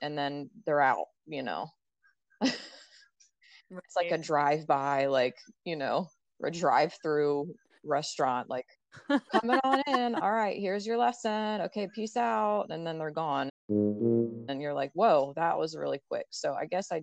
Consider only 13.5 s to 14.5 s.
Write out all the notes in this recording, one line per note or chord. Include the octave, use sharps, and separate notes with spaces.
G#2
A#2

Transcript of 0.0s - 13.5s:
and then they're out, you know. It's like a drive by, like, you know, a drive through restaurant, like coming on in. All right, here's your lesson. Okay, peace out. And then they're gone.